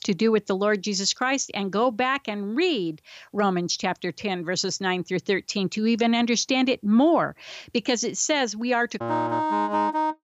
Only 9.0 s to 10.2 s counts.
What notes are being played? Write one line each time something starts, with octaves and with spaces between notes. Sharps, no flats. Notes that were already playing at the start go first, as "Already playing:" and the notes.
Already playing: A#2
D#4
D#4
G#3
D#4
D#4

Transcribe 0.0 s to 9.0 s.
to do with the Lord Jesus Christ. And go back and read Romans chapter 10, verses 9 through 13 to even understand it more, because it says we are to